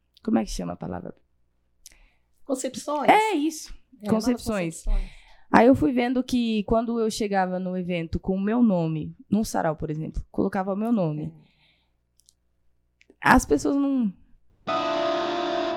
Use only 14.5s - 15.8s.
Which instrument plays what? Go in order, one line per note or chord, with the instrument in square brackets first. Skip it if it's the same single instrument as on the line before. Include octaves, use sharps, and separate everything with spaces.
[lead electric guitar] D4 E4 [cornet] F4 [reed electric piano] E5 F#5 D#6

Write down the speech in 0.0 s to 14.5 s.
Como é que chama a palavra? Concepções. É isso. É, novas concepções. Aí eu fui vendo que quando eu chegava no evento com o meu nome, num sarau, por exemplo, colocava o meu nome. As pessoas não.